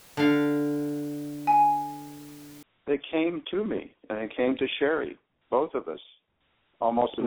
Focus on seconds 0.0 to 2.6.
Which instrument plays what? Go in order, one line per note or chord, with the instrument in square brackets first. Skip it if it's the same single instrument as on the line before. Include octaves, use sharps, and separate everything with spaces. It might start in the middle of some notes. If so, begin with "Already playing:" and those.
[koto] D3 F5
[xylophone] G#5